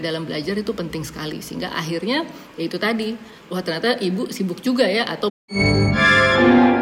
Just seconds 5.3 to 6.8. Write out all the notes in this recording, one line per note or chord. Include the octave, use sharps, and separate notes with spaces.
G#1 D2 G3 A3 C#7
C5 E5 D6 F6 G#6 A6
B2 A#3 C#4 F4 G4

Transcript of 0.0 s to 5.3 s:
dalam belajar itu penting sekali. Sehingga akhirnya ya itu tadi wah ternyata ibu sibuk juga ya atau